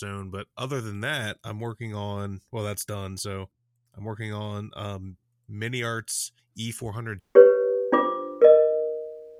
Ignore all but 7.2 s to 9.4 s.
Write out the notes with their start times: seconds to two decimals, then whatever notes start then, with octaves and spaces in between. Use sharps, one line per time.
7.35 G4 B4 C#5
7.92 D4 F4 C5 D6
8.42 A#4 D#5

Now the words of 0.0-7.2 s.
zone. But other than that, I'm working on. Well, that's done. So I'm working on um, Mini Arts E400